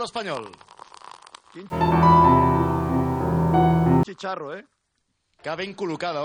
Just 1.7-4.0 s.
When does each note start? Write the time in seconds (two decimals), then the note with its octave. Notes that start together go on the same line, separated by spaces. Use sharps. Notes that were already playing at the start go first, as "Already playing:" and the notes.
Already playing: E1
1.81 A5
1.92 E2
2.03 B5
2.16 B5
2.24 C3 A5
2.56 E3
2.88 C3
3.20 E1
3.53 E3 F#5
3.86 C3